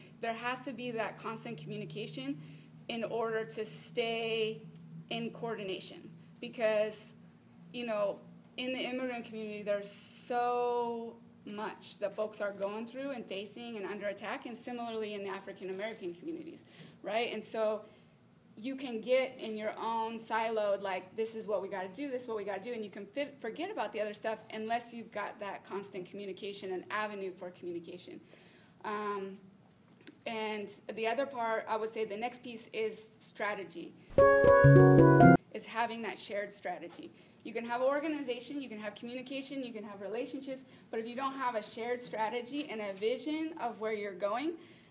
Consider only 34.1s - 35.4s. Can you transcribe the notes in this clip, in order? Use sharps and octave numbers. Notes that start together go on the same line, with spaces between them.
G#4 C#5
B4 C#5
C#3
F#4 A#4
E4 B4
F3 C4 F5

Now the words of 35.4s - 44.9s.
is having that shared strategy. You can have organization, you can have communication, you can have relationships, but if you don't have a shared strategy and a vision of where you're going,